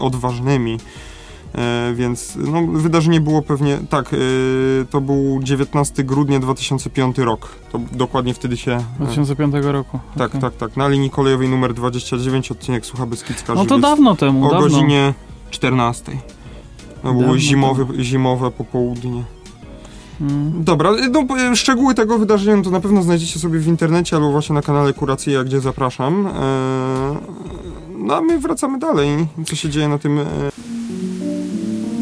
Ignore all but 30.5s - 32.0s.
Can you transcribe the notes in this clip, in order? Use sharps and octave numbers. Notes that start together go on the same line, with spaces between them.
A#3
F#3
D4
A2
A#3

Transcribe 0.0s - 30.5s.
odważnymi. E, więc no, wydarzenie było pewnie, tak, e, to był 19 grudnia 2005 rok. To dokładnie wtedy się... 2005 e, roku. Tak, okay. tak, tak. Na linii kolejowej numer 29, odcinek Sucha Beskidzka. No to dawno temu, O dawno. godzinie 14. To było zimowe, zimowe popołudnie. Hmm. Dobra, no, szczegóły tego wydarzenia to na pewno znajdziecie sobie w internecie albo właśnie na kanale Kuracja, gdzie zapraszam. Eee, no a my wracamy dalej. Co się dzieje na tym e,